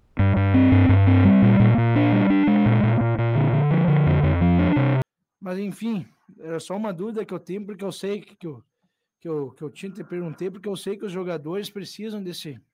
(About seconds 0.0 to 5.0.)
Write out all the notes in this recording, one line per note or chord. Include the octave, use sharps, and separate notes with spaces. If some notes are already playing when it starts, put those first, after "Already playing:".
G2
G2
C4
G2
G2
C4
G3
A#2
A#2
A#2
D4
G3
D4
G#3
A#2
A#2
A#2
A#2
D3
D3
F3
D3
F2
F2
F3
D4
C3